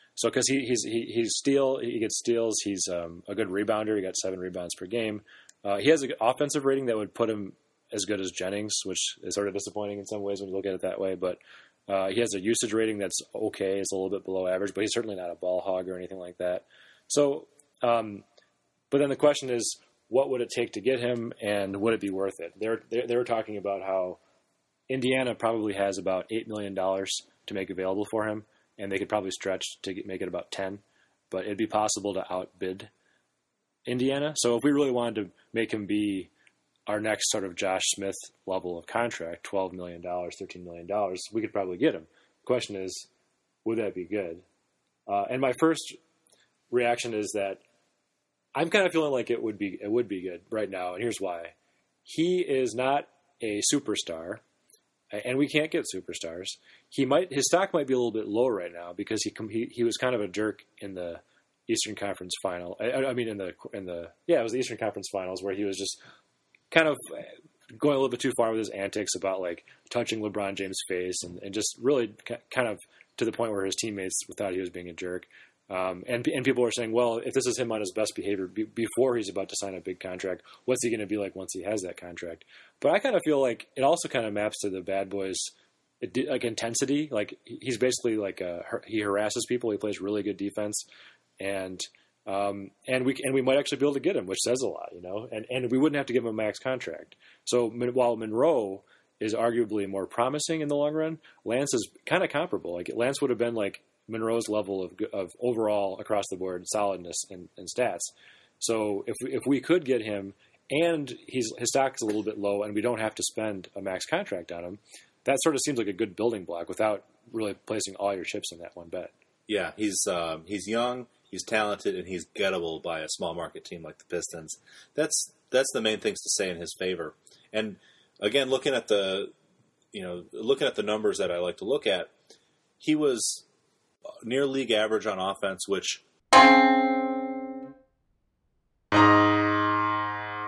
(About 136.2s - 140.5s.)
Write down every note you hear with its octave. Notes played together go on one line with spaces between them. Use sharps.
C#3 C4
G#2 D#5 A#5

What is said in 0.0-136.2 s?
so because he, he's he, he's steal he gets steals. He's um, a good rebounder. He got seven rebounds per game. Uh, he has an offensive rating that would put him as good as Jennings, which is sort of disappointing in some ways when you look at it that way. But uh, he has a usage rating that's okay. It's a little bit below average, but he's certainly not a ball hog or anything like that. So, um, but then the question is, what would it take to get him, and would it be worth it? They're they were talking about how Indiana probably has about eight million dollars to make available for him, and they could probably stretch to get, make it about ten. But it'd be possible to outbid Indiana. So if we really wanted to make him be our next sort of Josh Smith level of contract, twelve million dollars, thirteen million dollars, we could probably get him. The question is, would that be good? Uh, and my first reaction is that I'm kind of feeling like it would be it would be good right now, and here's why: he is not a superstar, and we can't get superstars. He might his stock might be a little bit low right now because he he, he was kind of a jerk in the Eastern Conference final. I, I, mean, in the in the yeah, it was the Eastern Conference Finals where he was just kind of uh, going a little bit too far with his antics about like touching LeBron James' face and, and just really kind of to the point where his teammates thought he was being a jerk. Um, and and people are saying, well, if this is him on his best behavior be, before he's about to sign a big contract, what's he going to be like once he has that contract? But I kind of feel like it also kind of maps to the bad boys like intensity. Like he's basically like a, he harasses people. He plays really good defense, and um, and we and we might actually be able to get him, which says a lot, you know. And and we wouldn't have to give him a max contract. So while Monroe is arguably more promising in the long run, Lance is kind of comparable. Like Lance would have been like Monroe's level of of overall across the board solidness and, and stats. So if if we could get him, and he's his stock is a little bit low, and we don't have to spend a max contract on him, that sort of seems like a good building block without really placing all your chips in that one bet. Yeah, he's um, he's young, he's talented, and he's gettable by a small market team like the Pistons. That's that's the main things to say in his favor. And again, looking at the you know looking at the numbers that I like to look at, he was near league average on offense, which